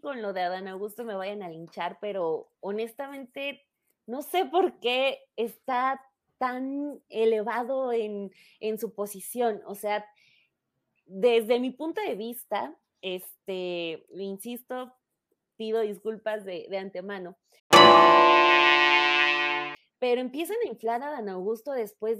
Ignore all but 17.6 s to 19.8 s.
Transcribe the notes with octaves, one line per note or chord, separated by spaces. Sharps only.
D3 E3 F#3 F4 D5 A5 B5 C6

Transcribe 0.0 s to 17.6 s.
con lo de Adán Augusto me vayan a linchar, pero honestamente no sé por qué está tan elevado en, su posición. O sea, desde mi punto de vista, este, insisto, pido disculpas de, antemano,